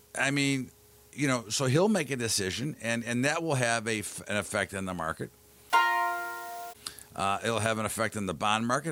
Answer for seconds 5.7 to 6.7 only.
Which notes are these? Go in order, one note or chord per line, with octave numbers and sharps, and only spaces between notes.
F4 A#4 A#5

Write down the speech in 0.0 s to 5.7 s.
I mean, you know, so he'll make a decision, and, and that will have a, an effect on the market.